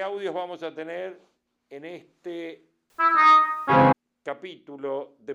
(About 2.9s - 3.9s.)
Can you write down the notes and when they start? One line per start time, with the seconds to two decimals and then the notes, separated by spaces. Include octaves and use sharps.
2.99 E4
3.16 D#4
3.68 C#3 E3 G#3 C4 C#4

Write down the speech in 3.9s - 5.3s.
capítulo de